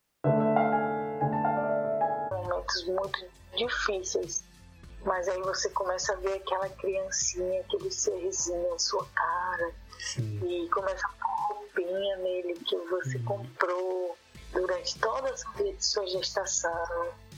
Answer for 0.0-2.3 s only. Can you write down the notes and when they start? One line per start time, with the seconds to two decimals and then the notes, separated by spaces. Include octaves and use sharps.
0.24 D3 A3 E5
0.40 E5
0.56 F5
0.72 G#5
1.21 D3 A3 G#5
1.33 A5
1.45 F5
1.57 D5
1.63 E5
1.69 D5
1.85 E5
2.01 G#5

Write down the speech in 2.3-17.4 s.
momentos muito difíceis, mas aí você começa a ver aquela criancinha, aquele serzinho na sua cara, Sim. e começa a pôr roupinha nele que você uhum. comprou durante toda a sua gestação,